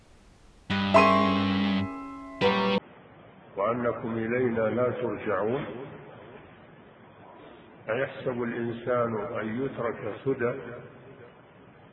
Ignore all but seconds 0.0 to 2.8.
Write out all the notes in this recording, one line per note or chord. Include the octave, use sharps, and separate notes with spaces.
G2 B4 D#5
C#4 E4 G4 G#4 A#4 E5 C6 D#7
A#2 F#3 G3 A#4 B4